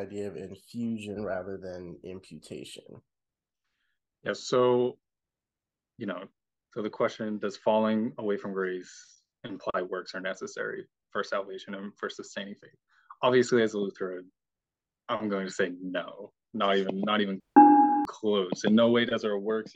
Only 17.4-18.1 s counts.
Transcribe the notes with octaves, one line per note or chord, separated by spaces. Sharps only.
D4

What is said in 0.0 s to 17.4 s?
idea of infusion rather than imputation? Yeah, so you know, so the question does falling away from grace imply works are necessary for salvation and for sustaining faith? Obviously, as a Lutheran, I'm going to say no, not even not even